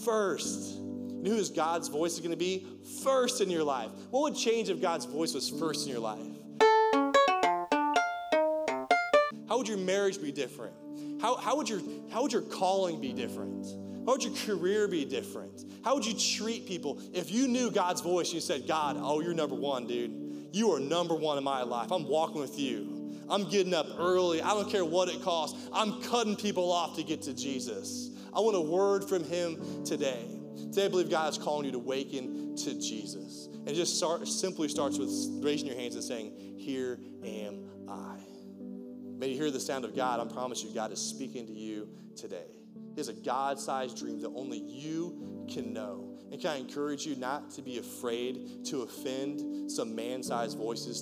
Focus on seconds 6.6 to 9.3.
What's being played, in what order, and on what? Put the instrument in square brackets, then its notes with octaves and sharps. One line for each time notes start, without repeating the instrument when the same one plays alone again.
[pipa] A4
C#4
C#5
F#4
F3
D4
F5
D#4
C3
F5
D5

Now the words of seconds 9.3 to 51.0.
How would your marriage be different? How, how, would, your, how would your calling be different? How would your career be different? How would you treat people if you knew God's voice and you said, God, oh, you're number one, dude. You are number one in my life. I'm walking with you. I'm getting up early. I don't care what it costs. I'm cutting people off to get to Jesus. I want a word from Him today. Today, I believe God is calling you to waken to Jesus. And it just start, simply starts with raising your hands and saying, Here am I. May you hear the sound of God. I promise you, God is speaking to you today. He has a God sized dream that only you can know. And can I encourage you not to be afraid to offend some man sized voices